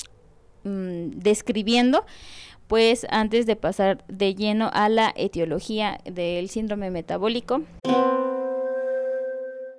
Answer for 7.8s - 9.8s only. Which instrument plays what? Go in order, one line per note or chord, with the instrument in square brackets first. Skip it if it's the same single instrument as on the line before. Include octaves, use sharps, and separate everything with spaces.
[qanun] B3 C4 [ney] C5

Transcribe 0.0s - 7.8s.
mm, describiendo? Pues antes de pasar de lleno a la etiología del síndrome metabólico,